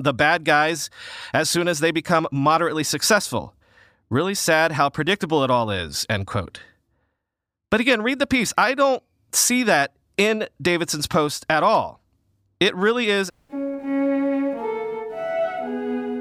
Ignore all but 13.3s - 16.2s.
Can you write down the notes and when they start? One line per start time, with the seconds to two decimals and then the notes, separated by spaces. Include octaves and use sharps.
13.50 C#4
13.81 C#4
14.55 A#3 A4
15.12 E5 F#5
15.62 B3 G#4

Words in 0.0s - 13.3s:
the bad guys as soon as they become moderately successful. Really sad how predictable it all is, end quote. But again, read the piece. I don't see that in Davidson's post at all. It really is